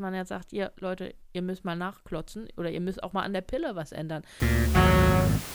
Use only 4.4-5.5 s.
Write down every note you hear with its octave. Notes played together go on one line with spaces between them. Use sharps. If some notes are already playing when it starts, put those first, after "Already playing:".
D2 A#2
G#1 F2 A#2 F#3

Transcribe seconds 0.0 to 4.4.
man jetzt sagt, ihr Leute, ihr müsst mal nachklotzen oder ihr müsst auch mal an der Pille was ändern,